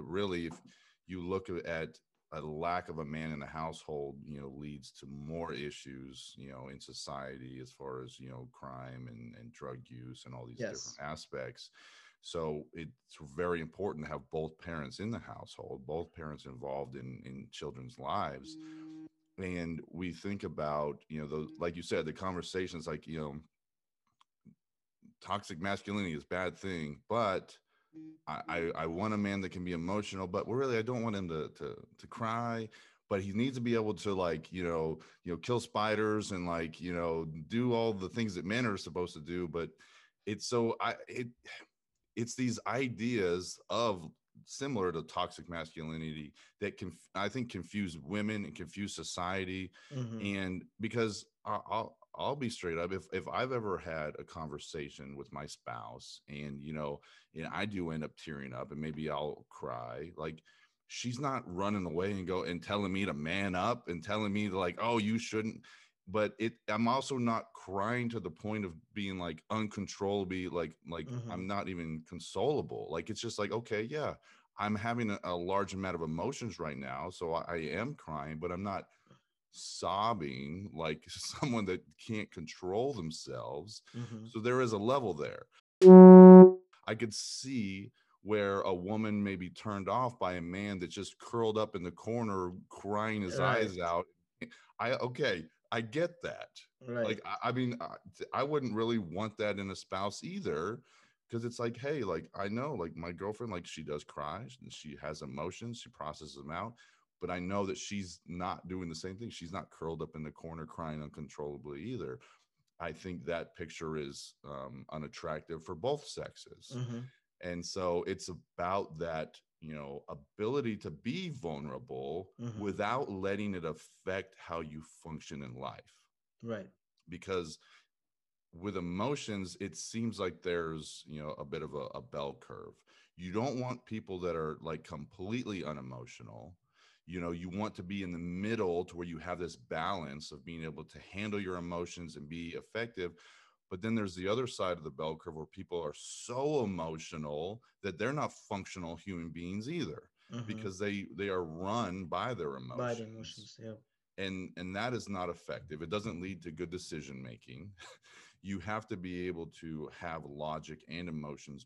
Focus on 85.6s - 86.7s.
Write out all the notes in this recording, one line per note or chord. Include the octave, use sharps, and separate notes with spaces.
F#3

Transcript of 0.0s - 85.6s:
really if you look at a lack of a man in the household you know leads to more issues you know in society as far as you know crime and, and drug use and all these Yes. different aspects so it's very important to have both parents in the household both parents involved in in children's lives and we think about you know those like you said the conversations like you know toxic masculinity is a bad thing but I, I I want a man that can be emotional, but really I don't want him to to to cry. But he needs to be able to like you know you know kill spiders and like you know do all the things that men are supposed to do. But it's so I it it's these ideas of similar to toxic masculinity that can I think confuse women and confuse society Mhm. and because I- I'll I'll be straight up if if I've ever had a conversation with my spouse and you know and I do end up tearing up and maybe I'll cry like she's not running away and go and telling me to man up and telling me to like oh you shouldn't but it I'm also not crying to the point of being like uncontrollably like like Mhm. I'm not even consolable like it's just like okay yeah I'm having a, a large amount of emotions right now so I, I am crying but I'm not sobbing like someone that can't control themselves. Mhm. So there is a level there.